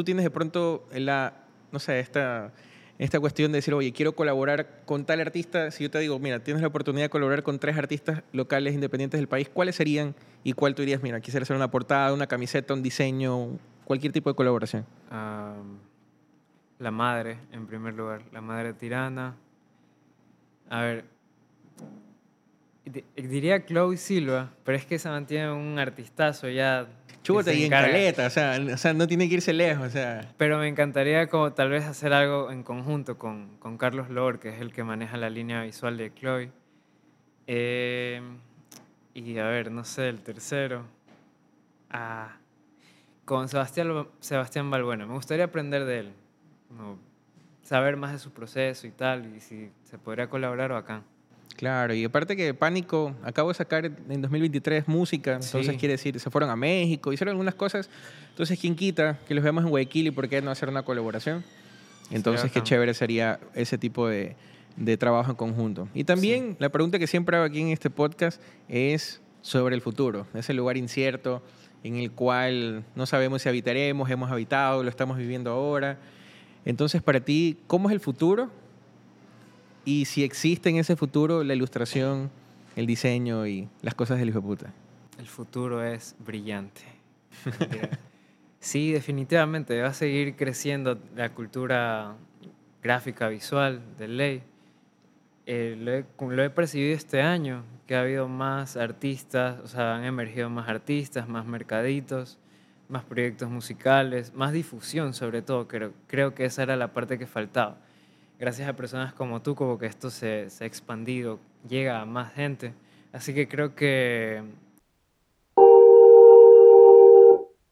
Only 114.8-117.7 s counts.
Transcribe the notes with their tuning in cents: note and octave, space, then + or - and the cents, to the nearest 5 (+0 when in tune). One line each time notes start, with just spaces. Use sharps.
G4 +0 A#4 +0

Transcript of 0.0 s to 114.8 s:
tienes de pronto la, no sé, esta, esta cuestión de decir, oye, quiero colaborar con tal artista. Si yo te digo, mira, tienes la oportunidad de colaborar con tres artistas locales independientes del país, ¿cuáles serían y cuál tú dirías, mira, quisiera hacer una portada, una camiseta, un diseño, cualquier tipo de colaboración? La madre, en primer lugar, la madre tirana. A ver, diría Chloe Silva, pero es que se mantiene un artistazo ya. se y en caleta, o sea, o sea, no tiene que irse lejos, o sea. Pero me encantaría como tal vez hacer algo en conjunto con, con Carlos Lor, que es el que maneja la línea visual de Chloe. Eh, y a ver, no sé, el tercero. Ah, con Sebastián, Sebastián Balbuena. Me gustaría aprender de él. saber más de su proceso y tal. Y si se podría colaborar o acá. Claro, y aparte que Pánico acabo de sacar en 2023 música, entonces Sí. quiere decir, se fueron a México, hicieron algunas cosas, entonces quién quita que los veamos en Guayaquil y por qué no hacer una colaboración. Entonces qué bacán. chévere sería ese tipo de, de trabajo en conjunto. Y también la pregunta que siempre hago aquí en este podcast es sobre el futuro, ese lugar incierto en el cual no sabemos si habitaremos, hemos habitado, lo estamos viviendo ahora. Entonces, para ti, ¿cómo es el futuro? Y si existe en ese futuro la ilustración, el diseño y las cosas del hijo de puta. El futuro es brillante. Sí, definitivamente va a seguir creciendo la cultura gráfica visual de ley. Eh, lo, he, lo he percibido este año, que ha habido más artistas, o sea, han emergido más artistas, más mercaditos, más proyectos musicales, más difusión sobre todo. Creo, creo que esa era la parte que faltaba. Gracias a personas como tú, como que esto se, se ha expandido, llega a más gente. Así que creo que